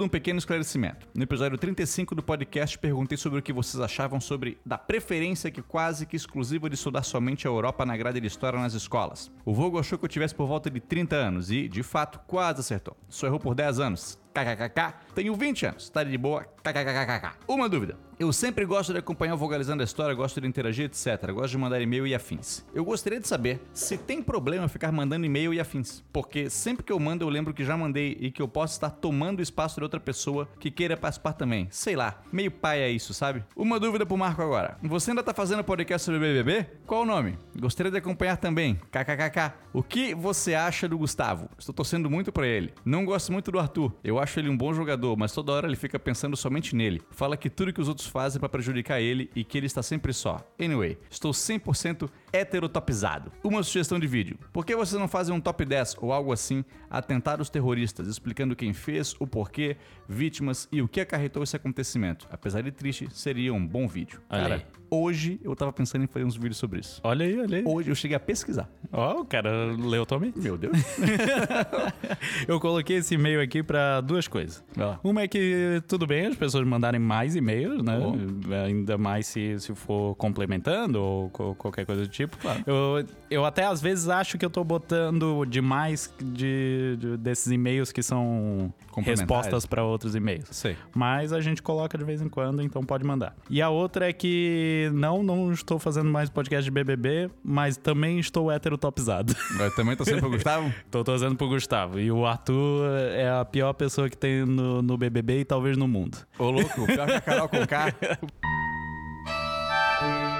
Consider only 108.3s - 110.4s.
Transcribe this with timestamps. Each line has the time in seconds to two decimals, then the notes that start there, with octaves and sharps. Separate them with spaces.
108.43 D#2 A#5 B5 A#6
109.25 D5 E5
109.69 G5 A5
110.01 D3 D4 A4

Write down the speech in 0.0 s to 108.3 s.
um pequeno esclarecimento. No episódio 35 do podcast, perguntei sobre o que vocês achavam sobre da preferência que quase que exclusiva de estudar somente a Europa na grade de História nas escolas. O Vogo achou que eu tivesse por volta de 30 anos e, de fato, quase acertou. Só errou por 10 anos. KKKK. Tenho 20 anos. Tá de boa. KKKKK. Uma dúvida. Eu sempre gosto de acompanhar o Vogalizando a História, gosto de interagir, etc. Gosto de mandar e-mail e afins. Eu gostaria de saber se tem problema ficar mandando e-mail e afins. Porque sempre que eu mando, eu lembro que já mandei e que eu posso estar tomando o espaço de outra pessoa que queira participar também. Sei lá, meio pai é isso, sabe? Uma dúvida pro Marco agora. Você ainda tá fazendo podcast sobre BBB? Qual o nome? Gostaria de acompanhar também. KKKK. O que você acha do Gustavo? Estou torcendo muito pra ele. Não gosto muito do Arthur. Eu acho ele um bom jogador, mas toda hora ele fica pensando somente nele. Fala que tudo que os outros fazem pra prejudicar ele e que ele está sempre só. Anyway, estou 100% heterotopizado. Uma sugestão de vídeo. Por que vocês não fazem um top 10 ou algo assim atentados terroristas, explicando quem fez, o porquê, vítimas e o que acarretou esse acontecimento? Apesar de triste, seria um bom vídeo. Cara. Hoje eu tava pensando em fazer uns vídeos sobre isso. Olha aí, olha aí. Hoje eu cheguei a pesquisar. Ó, o cara leu também. Meu Deus. Eu coloquei esse e-mail aqui pra duas coisas. Lá. Uma é que tudo bem as pessoas mandarem mais e-mails, né? Bom. Ainda mais se, se for complementando ou co- qualquer coisa do tipo. Claro. Eu, eu até às vezes acho que eu tô botando demais de, de- desses e-mails que são respostas pra outros e-mails. Sei. Mas a gente coloca de vez em quando, então pode mandar. E a outra é que não, não estou fazendo mais podcast de BBB, mas também estou heterotopizado. Eu também tô sendo pro Gustavo? Tô torcendo pro Gustavo. E o Arthur é a pior pessoa que tem no, no BBB e talvez no mundo. Ô, louco, pior que a Carol com K. O